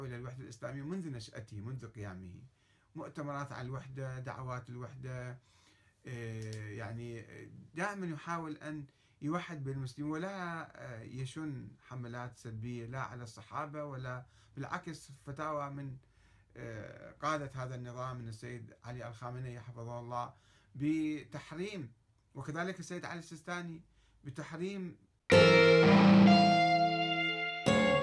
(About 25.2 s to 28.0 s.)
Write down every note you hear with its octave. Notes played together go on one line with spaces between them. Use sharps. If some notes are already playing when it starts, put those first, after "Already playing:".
E3 A4 A#4 C5
A2 G3
F5
D2 C#5